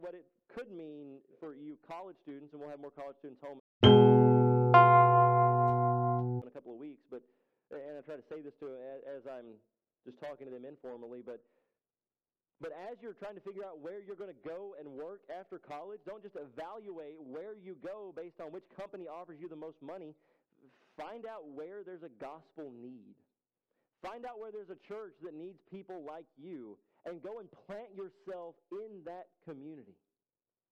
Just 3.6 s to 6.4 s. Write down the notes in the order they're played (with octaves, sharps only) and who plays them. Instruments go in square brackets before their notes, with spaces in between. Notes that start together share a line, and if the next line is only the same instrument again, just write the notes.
[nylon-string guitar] B2 [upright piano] G#3 G7
[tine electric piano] F5 C6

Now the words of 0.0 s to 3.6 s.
What it could mean for you college students, and we'll have more college students home